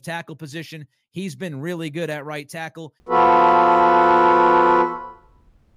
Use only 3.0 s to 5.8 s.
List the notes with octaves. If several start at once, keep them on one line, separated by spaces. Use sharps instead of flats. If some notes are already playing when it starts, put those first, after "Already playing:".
F3 B3 F4 F#4 A4 B4